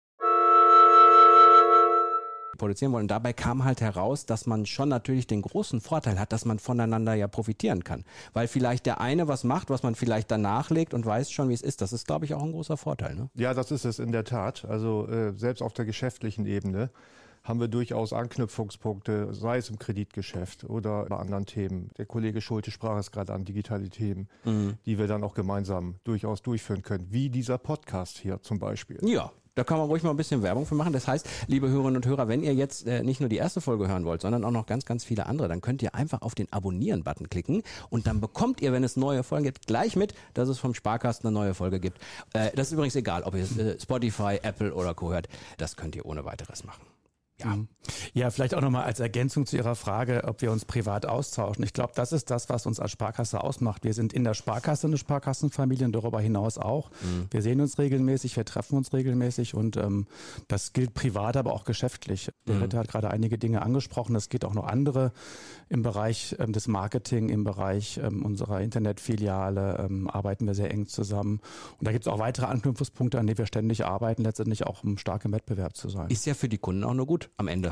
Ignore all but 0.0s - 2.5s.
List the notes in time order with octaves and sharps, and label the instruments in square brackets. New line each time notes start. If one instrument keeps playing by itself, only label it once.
[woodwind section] F4 A4 A#4 C#5 E5 E6